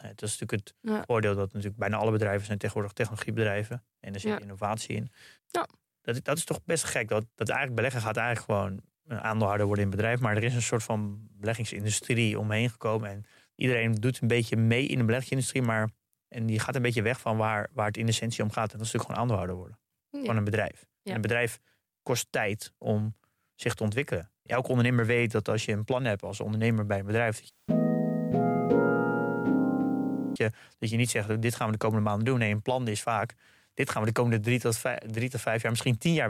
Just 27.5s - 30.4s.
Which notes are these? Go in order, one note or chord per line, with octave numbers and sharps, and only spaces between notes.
E3 G#3 A3 B3 D#5
B2 F3 G#3 G#4 F5
A#3 C#4 F4 G#4 A#4 B4
G3 C4 D4 D#4
D4